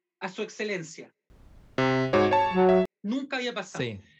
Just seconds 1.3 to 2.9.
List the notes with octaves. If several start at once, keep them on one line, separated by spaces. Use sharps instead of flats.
C3
G#2 F#4 C#5
C#5 A5
F#3
E5